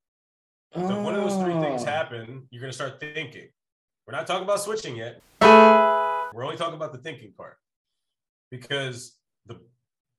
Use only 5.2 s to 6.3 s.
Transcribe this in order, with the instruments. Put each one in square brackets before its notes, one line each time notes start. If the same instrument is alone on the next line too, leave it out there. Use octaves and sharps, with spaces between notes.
[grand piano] A3 [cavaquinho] G#4 B4 E5